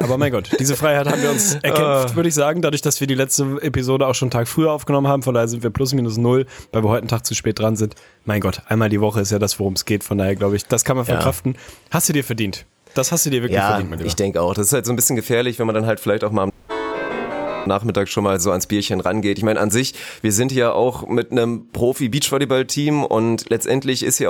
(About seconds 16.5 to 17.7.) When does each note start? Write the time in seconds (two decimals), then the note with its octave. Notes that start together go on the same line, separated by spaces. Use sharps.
16.70 C#4 D#4 E4 F#4 A4
16.93 C#3 E3 F#3 G#3 C5
17.10 B2 D3 F3 G3 A#3 B3
17.29 C3 F#3 G#3 D4
17.47 E3 G#3 B3 C4 F#4 D#5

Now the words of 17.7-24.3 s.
Nachmittag schon mal so ans Bierchen rangeht. Ich meine, an sich, wir sind hier auch mit einem Profi-Beachvolleyball-Team und letztendlich ist hier